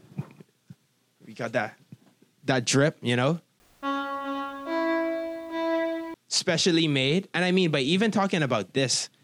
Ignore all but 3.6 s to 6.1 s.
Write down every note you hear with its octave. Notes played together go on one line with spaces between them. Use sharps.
C#4
C#4
E4
E4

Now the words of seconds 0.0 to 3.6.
We got that that drip, you know,